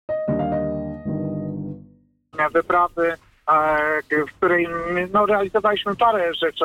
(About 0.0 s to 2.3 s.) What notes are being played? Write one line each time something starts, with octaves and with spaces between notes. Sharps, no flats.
D#5
D#2 D3 G3 A#3 D#5
F5
D#5
G1 G2 D#3